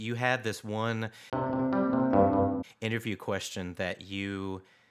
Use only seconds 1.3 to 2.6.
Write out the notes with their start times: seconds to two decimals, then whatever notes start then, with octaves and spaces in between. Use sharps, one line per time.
1.33 C3 D4
1.46 C4
1.53 C3
1.59 C4
1.73 G3 C4
1.86 A#3
1.93 C3
2.00 C4
2.11 G2 D4
2.20 C4
2.33 G2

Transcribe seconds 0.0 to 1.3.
You had this one